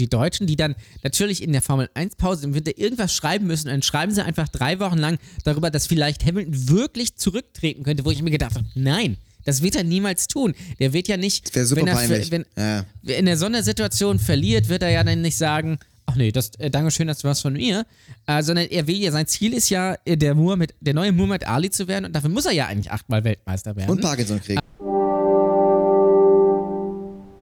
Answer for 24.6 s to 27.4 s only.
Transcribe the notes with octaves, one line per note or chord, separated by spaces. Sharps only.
F3 G3 D4 G4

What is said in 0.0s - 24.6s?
die Deutschen, die dann natürlich in der Formel 1 Pause im Winter irgendwas schreiben müssen. Und dann schreiben sie einfach drei Wochen lang darüber, dass vielleicht Hamilton wirklich zurücktreten könnte, wo ich mir gedacht habe, nein. Das wird er niemals tun. Der wird ja nicht, wenn er wenn, Ja. in der Sondersituation verliert, wird er ja dann nicht sagen, ach nee, das, äh, danke schön, das war's von mir, äh, sondern er will ja, sein Ziel ist ja, äh, der, Muhammad, der neue Muhammad Ali zu werden und dafür muss er ja eigentlich achtmal Weltmeister werden. Und Parkinson kriegen.